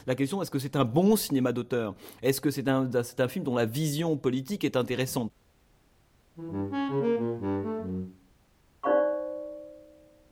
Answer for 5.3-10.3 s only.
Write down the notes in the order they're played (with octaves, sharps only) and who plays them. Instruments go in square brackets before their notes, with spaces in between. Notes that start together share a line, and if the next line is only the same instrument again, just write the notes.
[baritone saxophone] E3
G2
C#4
C#3
A#3
A#2
G2
A3
F#2
[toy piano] D#4 C5 D5 F5 B5 C#6